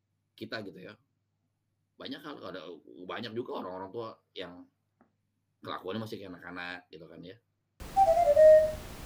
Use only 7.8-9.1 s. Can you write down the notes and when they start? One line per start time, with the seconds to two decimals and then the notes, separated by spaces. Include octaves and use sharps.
7.96 G5
8.06 E5
8.16 F5
8.26 D5
8.35 D#5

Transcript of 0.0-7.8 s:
kita gitu ya. Banyak hal ada banyak juga orang-orang tua yang kelakuannya masih kayak anak-anak gitu kan ya.